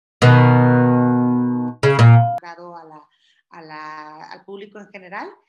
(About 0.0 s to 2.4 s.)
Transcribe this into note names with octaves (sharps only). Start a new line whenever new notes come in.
B2 D#3
C#3
A#2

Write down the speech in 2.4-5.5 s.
dado a la, al público en general